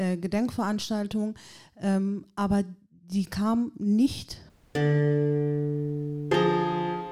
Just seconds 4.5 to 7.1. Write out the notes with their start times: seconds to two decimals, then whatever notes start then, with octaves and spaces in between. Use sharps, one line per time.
4.75 D3 D5
6.31 F3 G#4 C5 A#5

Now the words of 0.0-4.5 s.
äh, Gedenkveranstaltung, ähm, aber die kam nicht